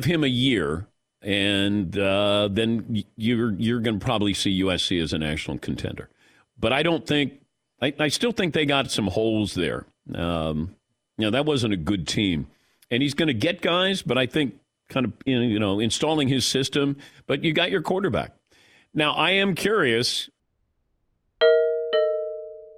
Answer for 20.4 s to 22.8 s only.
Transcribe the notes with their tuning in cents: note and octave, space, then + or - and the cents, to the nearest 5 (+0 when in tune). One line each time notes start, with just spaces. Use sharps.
A#4 +10 D#5 +45
A4 +15 D#5 +0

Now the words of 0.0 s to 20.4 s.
him a year, and uh, then you're you're going to probably see USC as a national contender. But I don't think. I, I still think they got some holes there. Um, you know, that wasn't a good team. And he's going to get guys, but I think kind of, you know, you know, installing his system, but you got your quarterback. Now, I am curious